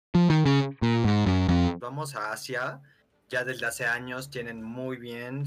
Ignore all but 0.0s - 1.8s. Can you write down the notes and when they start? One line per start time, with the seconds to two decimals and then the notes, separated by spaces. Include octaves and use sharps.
0.15 F3
0.30 D#3
0.46 C#3
0.82 A#2
1.04 G#2
1.26 F#2
1.48 F2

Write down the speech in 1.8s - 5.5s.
vamos a Asia, ya desde hace años tienen muy bien